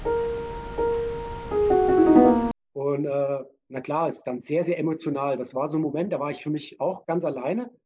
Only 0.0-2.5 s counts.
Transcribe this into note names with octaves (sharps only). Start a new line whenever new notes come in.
A#4
A#4
G#4
F#4
F#4
E4
D#4
B3
A#3